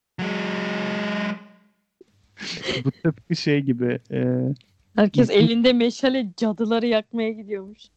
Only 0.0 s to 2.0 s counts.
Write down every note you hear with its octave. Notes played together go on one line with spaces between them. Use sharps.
F#3 G#3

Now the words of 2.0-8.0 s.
Bu tıpkı şey gibi. e, Herkes elinde meşale cadıları yakmaya gidiyormuş.